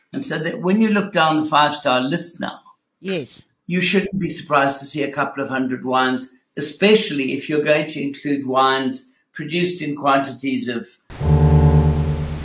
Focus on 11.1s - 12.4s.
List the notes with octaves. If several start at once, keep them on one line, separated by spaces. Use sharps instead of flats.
D#2 D3